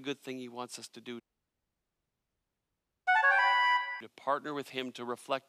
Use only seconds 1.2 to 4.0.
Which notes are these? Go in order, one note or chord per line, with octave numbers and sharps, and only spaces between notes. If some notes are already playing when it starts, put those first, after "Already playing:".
F#5
A5
C#5
G5
B5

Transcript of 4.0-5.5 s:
to partner with Him to reflect